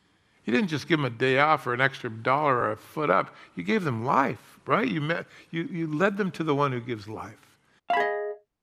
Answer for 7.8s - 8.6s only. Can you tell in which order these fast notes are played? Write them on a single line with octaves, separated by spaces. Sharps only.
F5 B5 G#4 D#5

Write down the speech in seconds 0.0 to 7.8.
You didn't just give them a day off or an extra dollar or a foot up. You gave them life, right? You, met, you, you led them to the one who gives life.